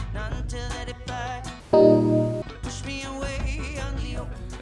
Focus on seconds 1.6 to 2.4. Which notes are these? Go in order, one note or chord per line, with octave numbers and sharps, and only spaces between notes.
A#2 G3 D#4